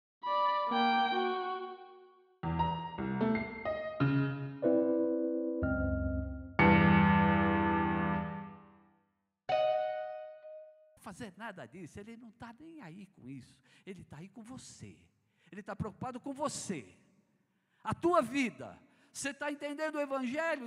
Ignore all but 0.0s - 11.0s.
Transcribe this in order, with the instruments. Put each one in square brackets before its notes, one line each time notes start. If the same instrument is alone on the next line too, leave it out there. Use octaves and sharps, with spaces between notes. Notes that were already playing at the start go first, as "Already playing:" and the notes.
[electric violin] D5 B5
A#3 G5
F#4
[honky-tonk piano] E2
A#5
C2
A3
C7
D#5
C#3
[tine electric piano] C4 E4 B4 C5 D5
C#2 F#2 C4 D#5 F6
[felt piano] E2 G2 C#7
[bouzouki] D#5 F#5